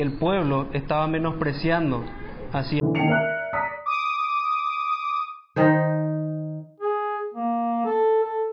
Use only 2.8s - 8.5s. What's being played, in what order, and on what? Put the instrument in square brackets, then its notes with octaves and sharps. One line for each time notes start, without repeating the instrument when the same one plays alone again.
[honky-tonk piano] D3 E3
D#3 A#3 G5 C7 C#7 F7
A#4 D5 E5 F#6
D5 A#5 D#6 B6
[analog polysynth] D6 D#6
[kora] D#3 D#4 C5
[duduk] G#4
A#3
A4
A4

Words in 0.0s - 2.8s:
el pueblo estaba menospreciando así